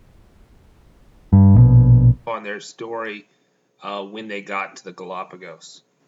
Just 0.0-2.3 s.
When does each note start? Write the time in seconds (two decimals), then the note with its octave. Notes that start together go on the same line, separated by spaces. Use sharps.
1.33 G2
1.54 A#1 B2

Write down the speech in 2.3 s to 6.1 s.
on their story uh, when they got to the Galapagos.